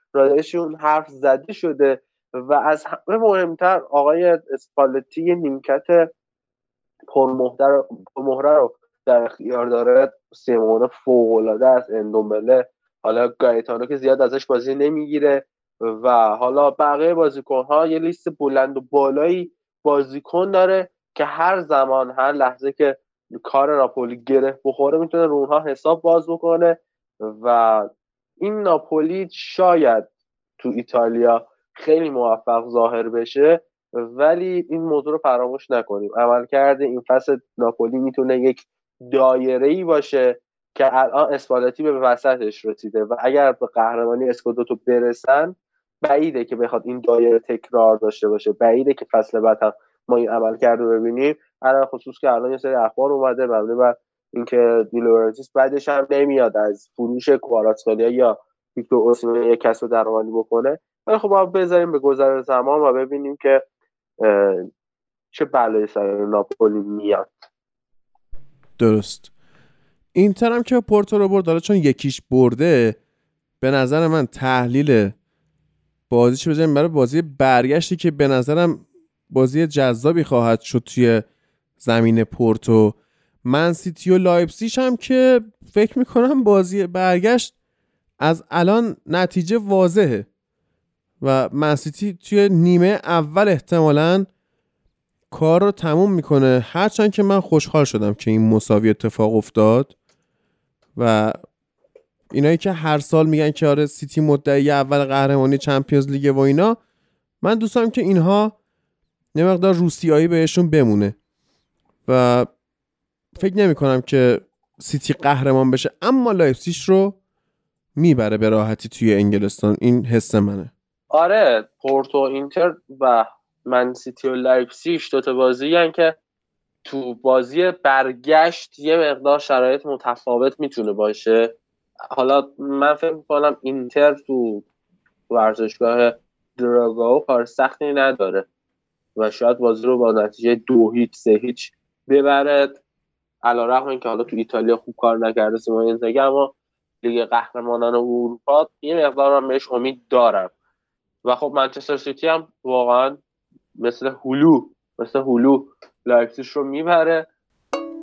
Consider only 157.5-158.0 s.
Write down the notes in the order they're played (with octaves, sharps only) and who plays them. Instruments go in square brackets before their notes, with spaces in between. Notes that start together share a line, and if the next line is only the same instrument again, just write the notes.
[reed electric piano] D4 E4 [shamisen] C#5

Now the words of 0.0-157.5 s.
راجعشون حرف زده شده و از همه مهمتر آقای اسپالتی نیمکت پرمهره رو در اختیار داره سیمونه فوقالعاده از اندومبله. حالا گایتانو که زیاد ازش بازی نمی‌گیره و حالا بقیه بازیکن ها یه لیست بلند و بالایی بازیکن داره که هر زمان هر لحظه که کار ناپولی گره بخوره می‌تونه رو اونها حساب باز بکنه و این ناپولی شاید تو ایتالیا خیلی موفق ظاهر بشه ولی این موضوع رو فراموش نکنیم. عمل کرده این فصل ناپولی می‌تونه یک دایره ای باشه که الان اسپالتی به وسطش رسیده و اگر به قهرمانی اسکودوتو برسن بعیده که بخواد این دایره تکرار داشته باشه بعیده که فصل بعد هم ما این عمل کرده ببینیم. الان خصوص که الان یه سری اخبار اومده مبنی بر اینکه دیلورنتیس بعدش هم نمیاد از فروش کواراتسکالیا یا ویکتور اوسیمن یک کسب درآمدی بکنه. ولی خب باید بذاریم به گذر زمان و ببینیم که چه بلایی سر ناپولی میاد. درست. اینتر هم که پورتو رو برد چون یک هیچ برده به نظر من تحلیل بازیش بزنیم برای بازی برگشتی که به نظرم بازی جذابی خواهد شد توی زمین پورتو. من سیتی و لایپسیش هم که فکر می‌کنم بازی برگشت از الان نتیجه واضحه. و من سیتی توی نیمه اول احتمالا کار رو تموم می‌کنه. هرچند که من خوشحال شدم که این مساوی اتفاق افتاد و اینایی که هر سال میگن که آره سیتی مدعی اول قهرمانی چمپیونز لیگ و اینا من دوستم که اینها یه مقدار روسیایی بهشون بمونه و فکر نمی کنم که سیتی قهرمان بشه. اما لایپسیش رو می‌بره به راحتی توی انگلستان. این حس منه. آره پورتو اینتر و من سیتی و لایپسیش دوتا بازی‌ان که تو بازی برگشت یه مقدار شرایط متفاوت می‌تونه باشه. حالا من فکر می‌کنم اینتر تو ورزشگاه دراگاو کار سختی نداره و شاید بازی رو با نتیجه دو هیچ سه هیچ ببرد علی‌رغم اینکه حالا تو ایتالیا خوب کار نکرده سیمون اینزاگی اما لیگ قهرمانان اروپا یه مقدار من بهش امید دارم. و خب منچستر سیتی هم واقعا مثل هلو مثل هلو لایپزیگ رو می‌بره